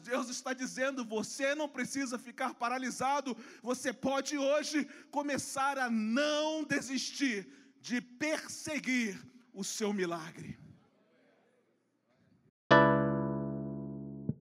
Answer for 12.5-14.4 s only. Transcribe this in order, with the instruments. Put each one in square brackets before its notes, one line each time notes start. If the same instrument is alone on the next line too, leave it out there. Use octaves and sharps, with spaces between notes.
[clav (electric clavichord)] C#2 E4 B4 D5 A5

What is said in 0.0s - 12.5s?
Deus está dizendo: você não precisa ficar paralisado, você pode hoje começar a não desistir de perseguir o seu milagre.